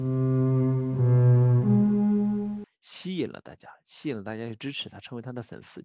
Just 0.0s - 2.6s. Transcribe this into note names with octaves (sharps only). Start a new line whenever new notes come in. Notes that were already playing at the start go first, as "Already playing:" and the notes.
Already playing: C3
B2
G#3